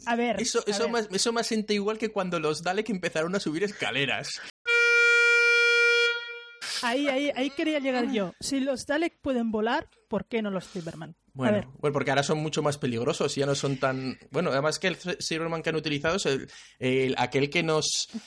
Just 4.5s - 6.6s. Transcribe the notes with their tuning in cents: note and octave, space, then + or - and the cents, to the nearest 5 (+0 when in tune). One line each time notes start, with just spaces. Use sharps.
A#4 +25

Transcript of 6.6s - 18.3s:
Ahí, ahí, ahí quería llegar yo. Si los Dalek pueden volar, ¿por qué no los Cyberman? Bueno, bueno, porque ahora son mucho más peligrosos y ya no son tan... Bueno, además que el Cyberman que han utilizado es el, el- aquel que nos,